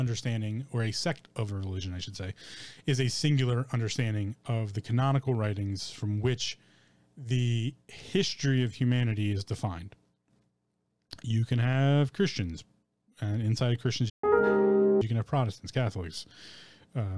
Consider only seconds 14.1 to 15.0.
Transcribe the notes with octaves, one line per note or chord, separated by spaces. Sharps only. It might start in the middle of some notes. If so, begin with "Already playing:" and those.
G#4
C#3 G#3 C4 D#4 G4 A#4